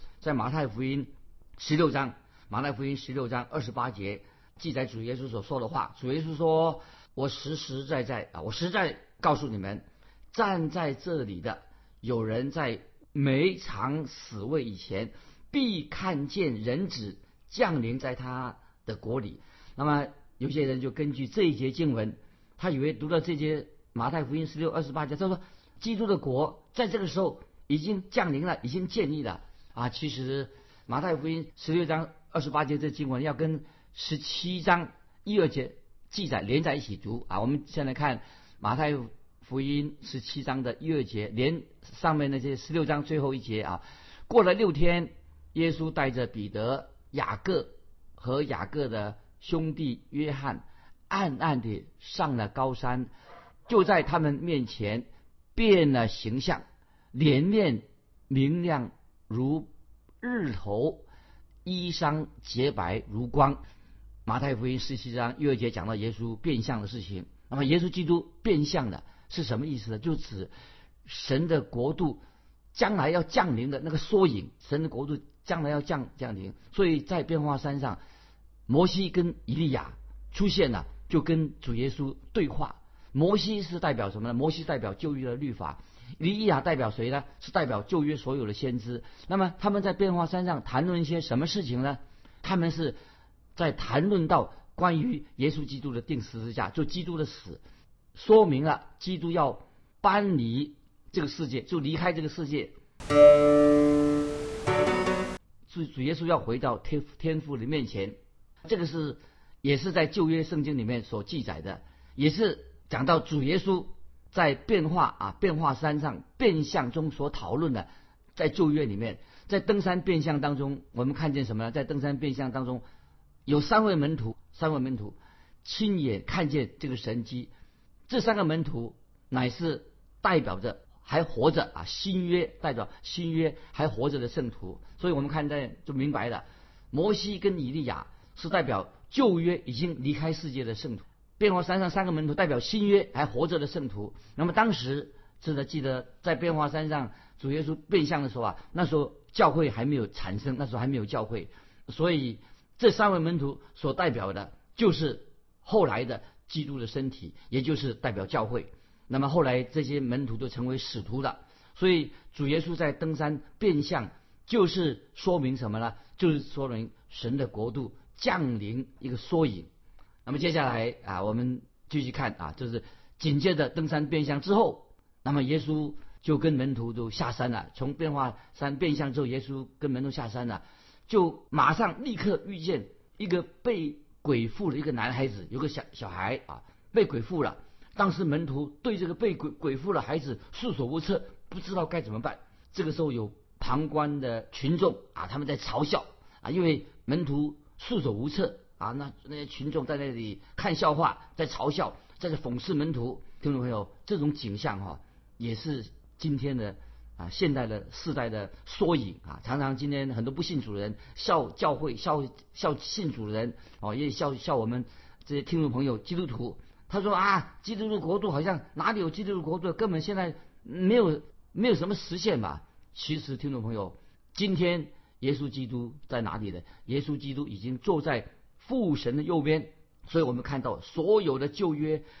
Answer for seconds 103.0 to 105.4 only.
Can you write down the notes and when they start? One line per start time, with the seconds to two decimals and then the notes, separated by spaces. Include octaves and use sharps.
103.10 D3
104.67 D3 F#3
104.87 F#3 B3
105.06 F#3 B3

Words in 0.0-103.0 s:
在马太福音十六章，马太福音十六章二十八节记载主耶稣所说的话，主耶稣说：“我实实在在啊，我实在告诉你们，站在这里的有人在没尝死位以前，必看见人子降临在他的国里。”那么。有些人就根据这一节经文，他以为读到这节马太福音十六二十八节，他说基督的国在这个时候已经降临了，已经建立了啊。其实马太福音十六章二十八节这经文要跟十七章一二节记载连在一起读啊。我们先来看马太福音十七章的一二节，连上面那些十六章最后一节啊。过了六天，耶稣带着彼得、雅各和雅各的。兄弟约翰暗暗地上了高山，就在他们面前变了形象，脸面明亮如日头，衣裳洁白如光。马太福音十七章第二节讲到耶稣变相的事情。那么耶稣基督变相的是什么意思呢？就指神的国度将来要降临的那个缩影。神的国度将来要降降临，所以在变化山上，摩西跟以利亚出现了，就跟主耶稣对话。摩西是代表什么呢？摩西代表旧约的律法，以利亚代表谁呢？是代表旧约所有的先知。那么他们在变化山上谈论一些什么事情呢？他们是。在谈论到关于耶稣基督的定十字架，就基督的死，说明了基督要搬离这个世界，就离开这个世界，